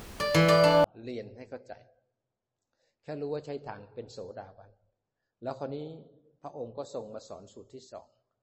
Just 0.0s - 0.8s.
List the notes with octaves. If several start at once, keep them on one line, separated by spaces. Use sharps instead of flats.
D5
E3
D5
D4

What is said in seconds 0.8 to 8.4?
เรียนให้เข้าใจแค่รู้ว่าใช้ทางเป็นโสดาบันแล้วคราวนี้พระองค์ก็ส่งมาสอนสูตรที่สอง